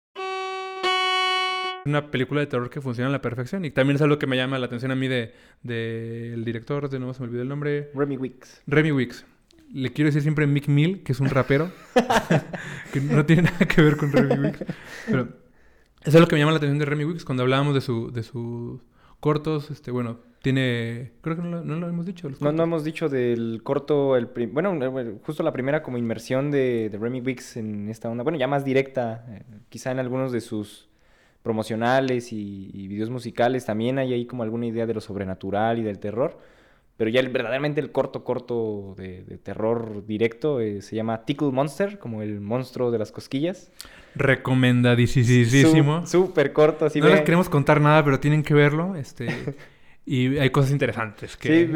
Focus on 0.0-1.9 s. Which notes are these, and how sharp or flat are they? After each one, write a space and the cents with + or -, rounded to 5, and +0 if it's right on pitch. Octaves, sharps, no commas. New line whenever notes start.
F#4 +45
F#4 +10